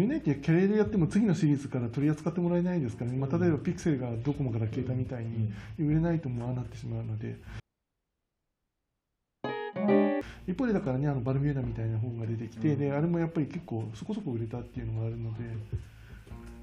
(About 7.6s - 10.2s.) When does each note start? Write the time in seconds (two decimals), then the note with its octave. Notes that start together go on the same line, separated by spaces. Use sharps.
9.44 G#4 A#4
9.76 F#3 G#3
9.88 C#4 D4 G4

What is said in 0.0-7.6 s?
売れないってキャリアでやっても次のシリーズから取り扱ってもらえないですからね、まあ、例えばピクセルがドコモから消えたみたいに売れないともああなってしまうので。